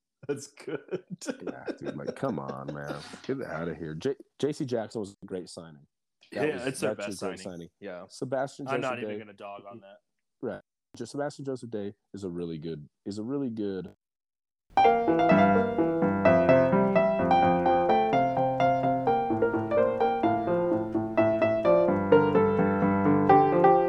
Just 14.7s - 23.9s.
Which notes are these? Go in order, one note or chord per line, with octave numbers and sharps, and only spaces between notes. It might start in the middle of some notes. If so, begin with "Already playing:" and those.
G5
A#3 F5
E3
F5
G2 E5
F5
A#3
E3
G2
F2 E5
C3 E5
G3
G3 E5
F2
G5
F2
F3 G5
A3 G5
C3 F5
C3 G5
C3 F5
C3 F5
A#3 G5
A2
A#4
A2
D5
A#3 C5
A#3 G5
A2 F5
F3
A2
A2
A2 E5
A2 E5
F3 D5
G2
D3 A#4
G2 A4
G2
G2
D3
D3 G4
F3
G4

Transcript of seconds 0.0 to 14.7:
That's good. yeah, dude, like come on, man, get out of here. J- J.C. Jackson was a great signing. That yeah, was- it's their a best great signing. Yeah. Sebastian Joseph I'm not Day, even gonna dog on that. Right, just Sebastian Joseph Day is a really good is a really good